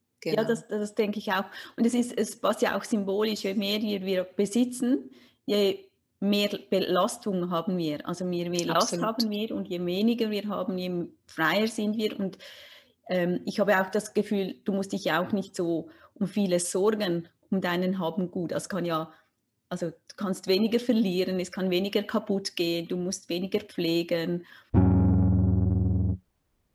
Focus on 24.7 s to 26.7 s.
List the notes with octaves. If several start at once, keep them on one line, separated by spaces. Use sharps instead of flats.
E2 G#2 F#3 C#4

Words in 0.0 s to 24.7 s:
Genau. Ja, das, das denke ich auch. Und es ist, es passt ja auch symbolisch, je mehr wir besitzen, je mehr Belastung haben wir. Also je mehr Last haben wir und je weniger wir haben, je freier sind wir. Und ähm, ich habe auch das Gefühl, du musst dich ja auch nicht so um vieles sorgen, um deinen Haben gut. Das kann ja, also du kannst weniger verlieren, es kann weniger kaputt gehen, du musst weniger pflegen.